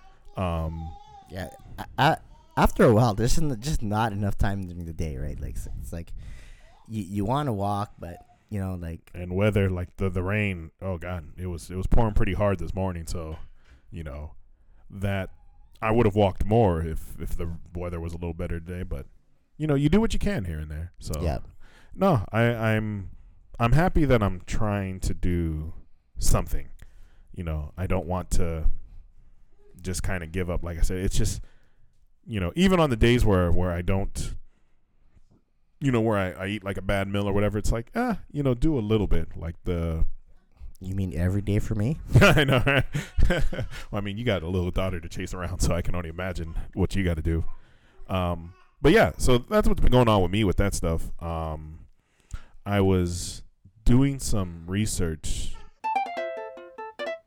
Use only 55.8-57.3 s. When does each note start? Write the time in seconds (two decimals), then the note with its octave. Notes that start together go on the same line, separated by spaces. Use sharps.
55.84 A5
55.95 G5
56.06 F5
56.17 F4 C5 E5
56.37 A4
56.57 F4
56.78 A4
56.99 F4 D5
57.06 E5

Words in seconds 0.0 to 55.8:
Um, Yeah. I, I, after a while, there's just not enough time during the day, right? Like it's, it's like you you want to walk, but you know, like and weather like the the rain oh god it was it was pouring pretty hard this morning so you know that i would have walked more if if the weather was a little better today but you know you do what you can here and there so yeah. no i i'm i'm happy that i'm trying to do something you know i don't want to just kind of give up like i said it's just you know even on the days where where i don't you know where I, I eat like a bad meal or whatever it's like ah you know do a little bit like the You mean every day for me? I know. Right? well, I mean, you got a little daughter to chase around, so I can only imagine what you got to do. Um, but yeah, so that's what's been going on with me with that stuff. Um, I was doing some research,